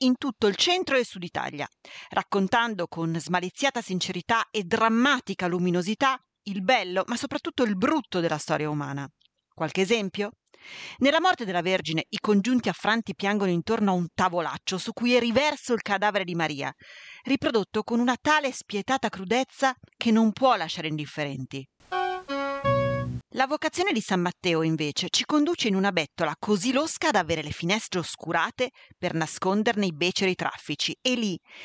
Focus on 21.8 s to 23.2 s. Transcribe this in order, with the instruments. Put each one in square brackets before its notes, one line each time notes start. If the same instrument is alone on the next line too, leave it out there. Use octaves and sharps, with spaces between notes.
[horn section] F#4 G5
C#4
[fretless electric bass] D1 B1 B2 [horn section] C#5